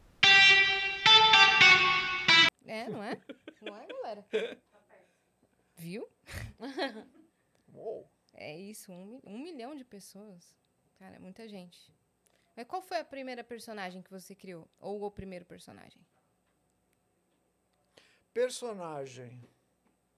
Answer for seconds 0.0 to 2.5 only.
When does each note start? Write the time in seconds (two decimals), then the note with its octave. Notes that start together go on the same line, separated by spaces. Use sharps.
0.24 G4
1.07 A4
1.34 G4
1.62 F#4
2.30 E4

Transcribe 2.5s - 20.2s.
É, não é? não é, galera? Viu? Uou. É isso, um, um milhão de pessoas. Cara, é muita gente. Mas qual foi a primeira personagem que você criou? Ou o primeiro personagem? Personagem.